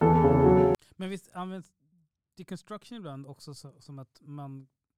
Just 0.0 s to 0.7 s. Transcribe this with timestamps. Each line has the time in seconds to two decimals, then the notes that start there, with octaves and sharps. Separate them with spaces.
0.01 E2 A4
0.24 C#3
0.44 F#3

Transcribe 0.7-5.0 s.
Men visst används deconstruction ibland också så, som att man